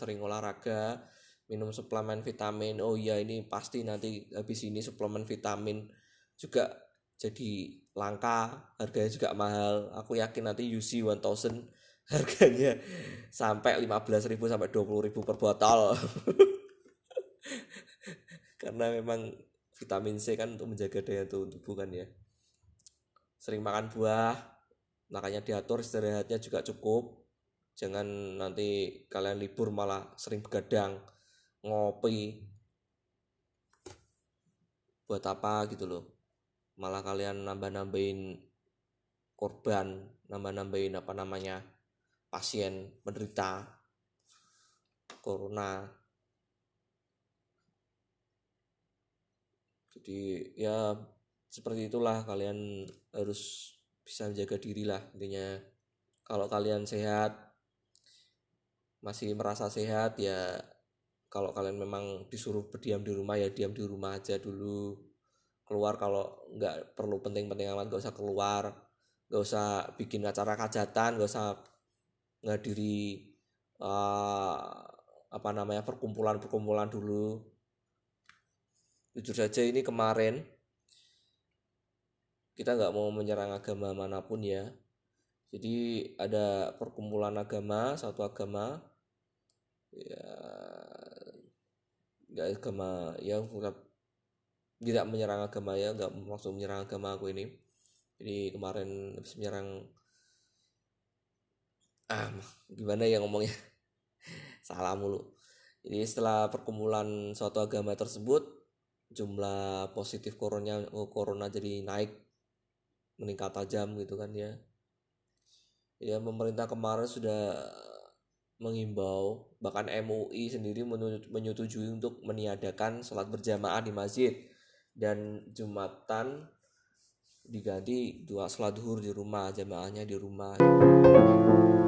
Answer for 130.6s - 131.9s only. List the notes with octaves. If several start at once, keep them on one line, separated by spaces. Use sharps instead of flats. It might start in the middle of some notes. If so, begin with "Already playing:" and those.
Already playing: C#3 F3 B4
C#3 F3 C5
C5
A2 F3 C#5
A2 F3